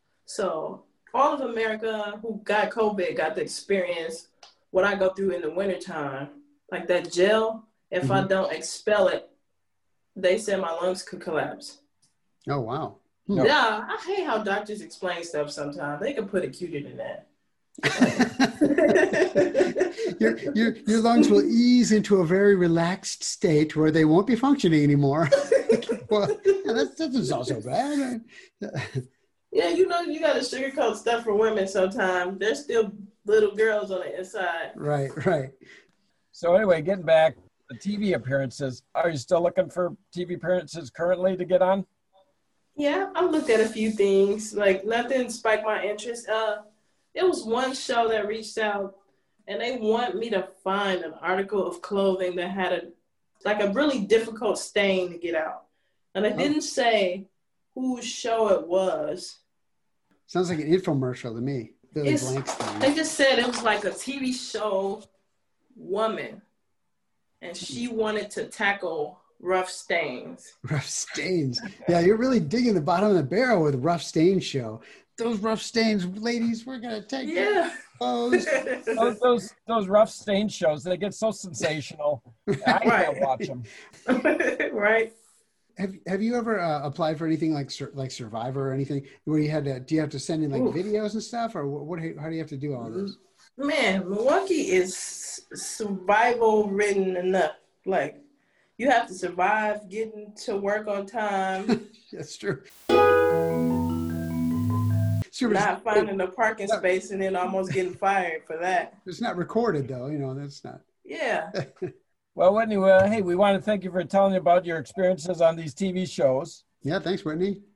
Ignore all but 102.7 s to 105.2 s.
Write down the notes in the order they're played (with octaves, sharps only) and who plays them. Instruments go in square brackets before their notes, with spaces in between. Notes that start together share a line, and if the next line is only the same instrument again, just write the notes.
[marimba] F#2 [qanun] G#4 B4
[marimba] E4
E3
B3
F#2
E4
E3
B3
G#2
G#2
E3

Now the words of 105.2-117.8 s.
Sure, not finding a parking space, and then almost getting fired for that. It's not recorded though. You know, that's not. Yeah. Well, Whitney, well, hey, we want to thank you for telling about your experiences on these TV shows. Yeah, thanks, Whitney.